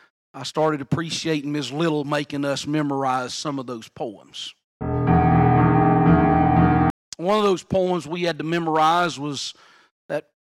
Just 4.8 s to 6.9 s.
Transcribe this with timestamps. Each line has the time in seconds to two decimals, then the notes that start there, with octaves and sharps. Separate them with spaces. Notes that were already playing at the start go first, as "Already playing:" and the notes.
4.81 E1
5.07 E2 D#3
5.31 E1
5.56 E2 D#3
5.81 E1
6.06 E2 D#3
6.31 E1
6.56 E2 D#3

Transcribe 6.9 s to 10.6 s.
One of those poems we had to memorize was that